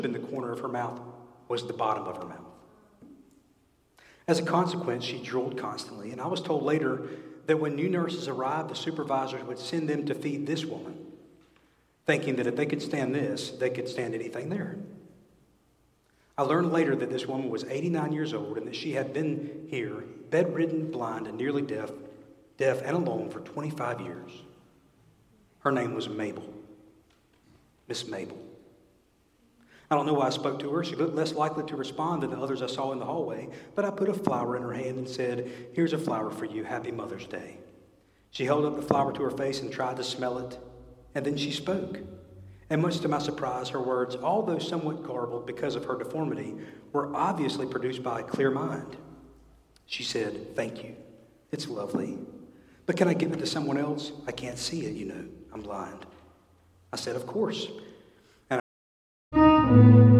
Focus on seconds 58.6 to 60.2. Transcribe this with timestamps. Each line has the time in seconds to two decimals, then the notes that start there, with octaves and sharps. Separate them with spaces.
59.34 D#4
59.65 A2 B3